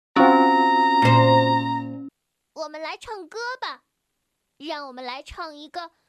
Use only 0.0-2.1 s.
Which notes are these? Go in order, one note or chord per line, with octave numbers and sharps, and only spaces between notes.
C4 C#4 F4 F#4 A#5
A#2 C5